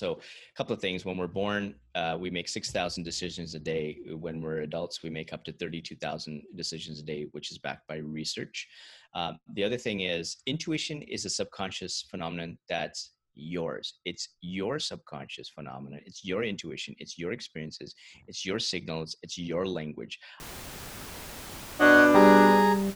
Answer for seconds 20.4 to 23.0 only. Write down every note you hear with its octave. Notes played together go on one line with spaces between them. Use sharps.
B2 D4 C#5 D#5 F#5
G3 G#4 A#5